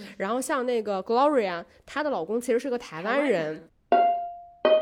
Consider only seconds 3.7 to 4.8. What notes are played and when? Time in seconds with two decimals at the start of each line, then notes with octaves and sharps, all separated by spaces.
3.92 F5
4.65 D#5